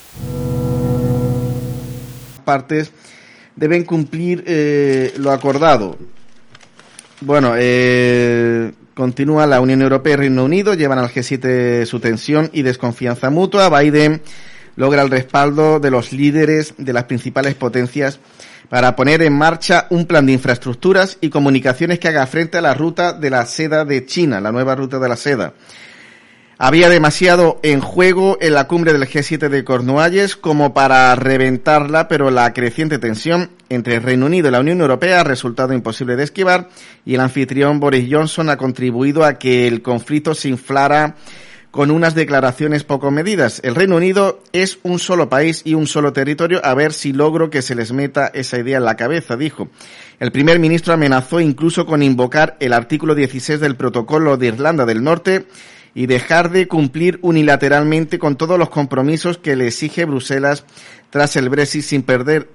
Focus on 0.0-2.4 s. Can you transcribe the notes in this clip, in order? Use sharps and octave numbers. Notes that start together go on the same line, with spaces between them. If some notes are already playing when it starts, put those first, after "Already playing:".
F#1 B2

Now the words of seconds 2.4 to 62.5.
partes deben cumplir eh, lo acordado. Bueno, eh, continúa la Unión Europea y Reino Unido, llevan al G7 su tensión y desconfianza mutua. Biden logra el respaldo de los líderes de las principales potencias para poner en marcha un plan de infraestructuras y comunicaciones que haga frente a la ruta de la seda de China, la nueva ruta de la seda. Había demasiado en juego en la cumbre del G7 de Cornualles como para reventarla, pero la creciente tensión entre el Reino Unido y la Unión Europea ha resultado imposible de esquivar y el anfitrión Boris Johnson ha contribuido a que el conflicto se inflara con unas declaraciones poco medidas. El Reino Unido es un solo país y un solo territorio, a ver si logro que se les meta esa idea en la cabeza, dijo. El primer ministro amenazó incluso con invocar el artículo 16 del protocolo de Irlanda del Norte y dejar de cumplir unilateralmente con todos los compromisos que le exige Bruselas tras el Brexit sin perder